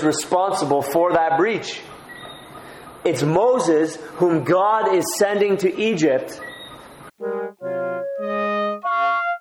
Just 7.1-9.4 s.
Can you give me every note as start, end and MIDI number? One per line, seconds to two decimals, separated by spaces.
7.21 7.47 55
7.21 7.47 56
7.21 7.46 70
7.62 7.98 48
7.62 7.98 54
7.62 7.98 65
7.62 8.45 73
8.19 8.75 56
8.19 8.75 75
8.84 9.33 77
8.84 9.19 85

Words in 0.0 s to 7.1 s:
responsible for that breach. It's Moses whom God is sending to Egypt